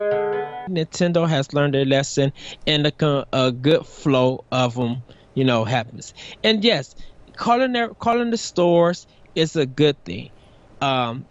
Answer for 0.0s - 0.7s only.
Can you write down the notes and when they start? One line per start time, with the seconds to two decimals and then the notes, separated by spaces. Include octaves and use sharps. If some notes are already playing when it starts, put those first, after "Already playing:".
Already playing: G#3
0.11 D3
0.33 B3